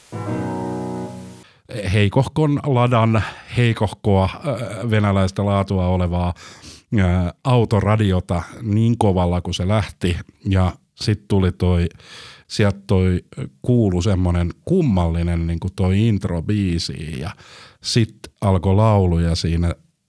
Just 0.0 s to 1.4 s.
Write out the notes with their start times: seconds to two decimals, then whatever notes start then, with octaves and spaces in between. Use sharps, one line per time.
0.12 G#2 B2 E3
0.27 F#2 B2 F#3 D#4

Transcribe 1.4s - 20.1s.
heikohkon ladan heikohkoa venäläistä laatua olevaa äh, autoradiota niin kovalla kuin se lähti. Ja sitten tuli toi, sieltä toi kuulu semmoinen kummallinen niin kuin toi intro biisi ja sitten alkoi laulu ja siinä